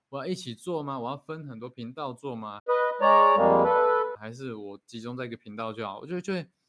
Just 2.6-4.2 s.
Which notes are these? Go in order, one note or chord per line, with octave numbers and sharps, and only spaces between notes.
B4 D#5
G#3 C#5 D5 A#5
F2 G3 G#3 A#3
A4 B4